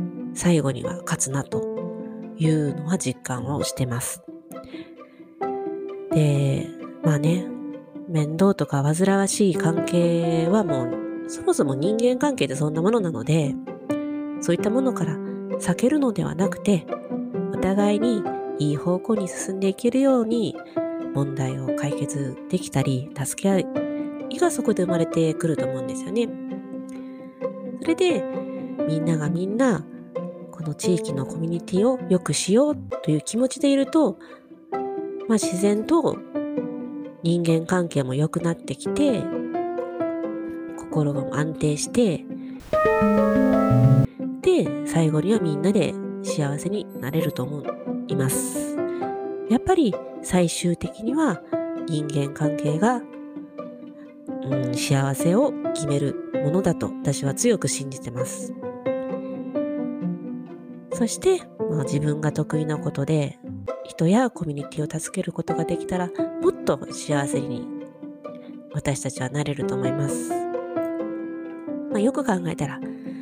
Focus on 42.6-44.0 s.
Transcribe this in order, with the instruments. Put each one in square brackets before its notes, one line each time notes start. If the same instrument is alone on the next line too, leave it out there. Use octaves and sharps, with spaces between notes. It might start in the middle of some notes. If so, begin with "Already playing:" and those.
[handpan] D#5
A4
G#3
C#5
C4
E5
B2
C#3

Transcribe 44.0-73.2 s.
で、最後にはみんなで幸せになれると思います。やっぱり最終的には人間関係が、うん、幸せを決めるものだと私は強く信じてます。そして、まあ、自分が得意なことで人やコミュニティを助けることができたらもっと幸せに私たちはなれると思います。まあ、よく考えたら